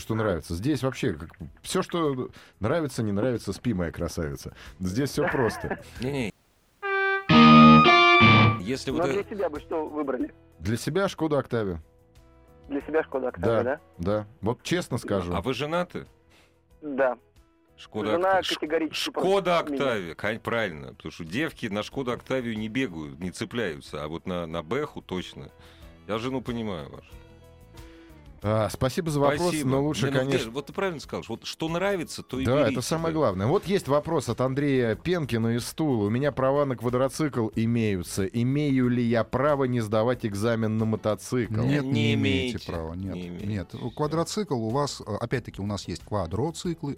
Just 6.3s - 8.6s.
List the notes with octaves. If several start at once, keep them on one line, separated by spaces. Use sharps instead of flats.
G4
D#3 A#3 D#6
F4 F5 D6
C#2 A2